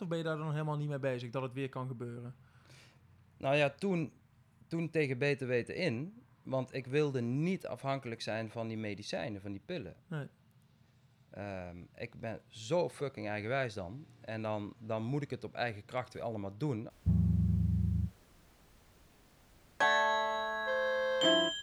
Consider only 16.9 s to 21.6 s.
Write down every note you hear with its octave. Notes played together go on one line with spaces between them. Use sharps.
D#2 G#2 E3 F#3
A3 D5 F#5 G#6
C5
G2 F3 E4 G7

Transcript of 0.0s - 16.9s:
Of ben je daar dan helemaal niet mee bezig dat het weer kan gebeuren? Nou ja, toen, toen tegen beter weten in. Want ik wilde niet afhankelijk zijn van die medicijnen, van die pillen. Nee. Ehm, ik ben zo fucking eigenwijs dan. En dan, dan moet ik het op eigen kracht weer allemaal doen.